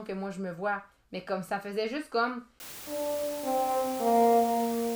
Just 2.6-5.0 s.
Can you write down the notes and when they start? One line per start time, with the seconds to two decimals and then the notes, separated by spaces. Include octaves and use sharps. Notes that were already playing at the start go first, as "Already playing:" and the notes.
2.87 D4
3.44 C4
4.00 A#3
4.55 A#3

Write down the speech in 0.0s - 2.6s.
que moi je me vois, mais comme ça faisait juste comme,